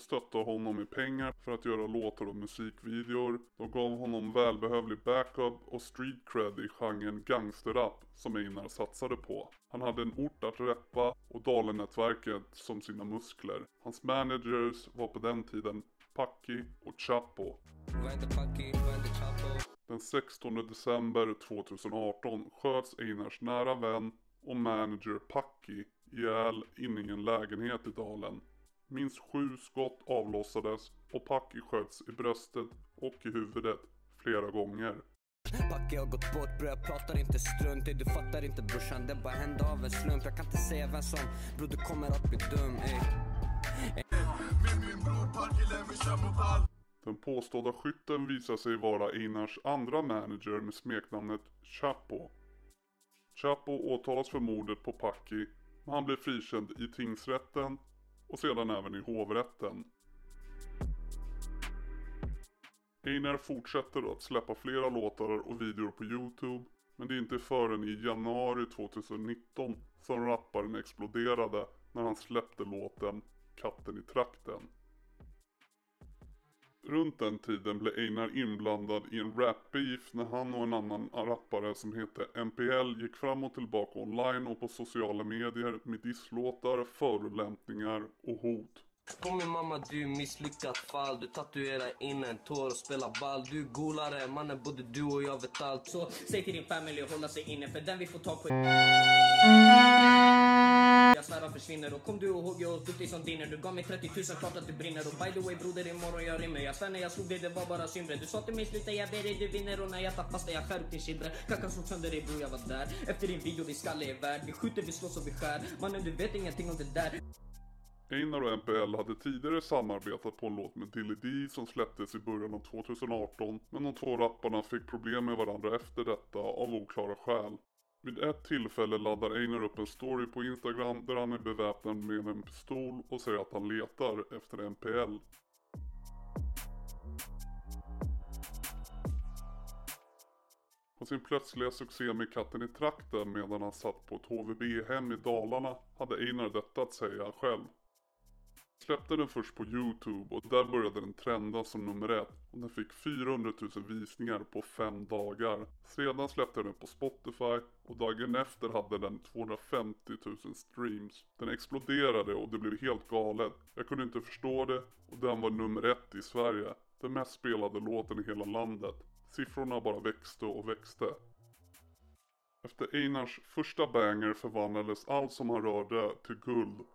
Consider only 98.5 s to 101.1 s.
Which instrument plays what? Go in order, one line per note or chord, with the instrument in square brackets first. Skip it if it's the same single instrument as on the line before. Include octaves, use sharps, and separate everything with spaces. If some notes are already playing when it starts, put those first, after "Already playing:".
Already playing: [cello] C3
[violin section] F#5
[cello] A3
B3
B3